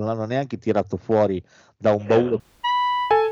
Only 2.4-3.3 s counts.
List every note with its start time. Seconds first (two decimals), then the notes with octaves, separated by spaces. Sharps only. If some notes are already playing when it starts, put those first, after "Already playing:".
2.64 B5
3.11 A4 G#5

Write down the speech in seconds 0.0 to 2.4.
non l'hanno neanche tirato fuori da un baule eh.